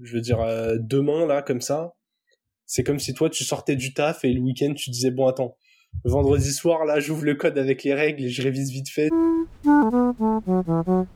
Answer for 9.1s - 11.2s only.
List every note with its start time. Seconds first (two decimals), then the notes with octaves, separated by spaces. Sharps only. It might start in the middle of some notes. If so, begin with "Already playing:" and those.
Already playing: E4
9.65 D4
9.82 A3
9.91 B3
10.19 A3
10.46 F#3
10.66 E3
10.86 F#3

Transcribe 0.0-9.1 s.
Je veux dire demain là comme ça C'est comme si toi, tu sortais du taf et le week-end, tu disais, bon, attends, vendredi soir, là, j'ouvre le code avec les règles et je révise vite fait.